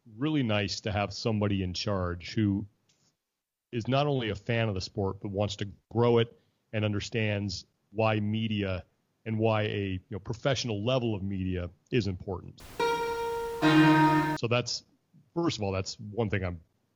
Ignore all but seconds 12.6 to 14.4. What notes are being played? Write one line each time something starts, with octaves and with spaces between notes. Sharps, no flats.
A#4
D3 D#4 F4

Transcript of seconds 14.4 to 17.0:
So that's first of all, that's one thing I'm